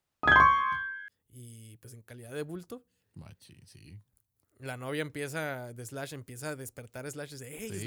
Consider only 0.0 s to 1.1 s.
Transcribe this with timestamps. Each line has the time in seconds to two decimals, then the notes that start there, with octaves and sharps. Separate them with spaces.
0.23 D#6
0.28 G#6
0.32 G6
0.36 C6
0.40 C#6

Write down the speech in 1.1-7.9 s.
y pues en calidad de bulto. Machi, sí. La novia empieza, de Slash empieza a despertar a Slash y dice, hey, Sí, ¿qué